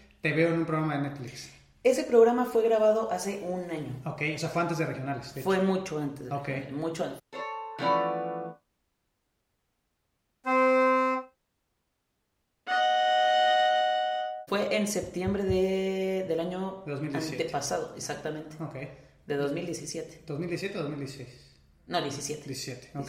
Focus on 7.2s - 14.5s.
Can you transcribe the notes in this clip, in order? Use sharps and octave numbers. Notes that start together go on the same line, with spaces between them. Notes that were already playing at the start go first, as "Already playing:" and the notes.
A4 C5 C#5
E3 F3 A3 B3 C#4 D5
C4 C5
D#5 F#5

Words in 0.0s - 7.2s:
te veo en un programa de Netflix. Ese programa fue grabado hace un año. Ok, o sea, fue antes de regionales. de Fue mucho antes. de- Ok. Mucho antes.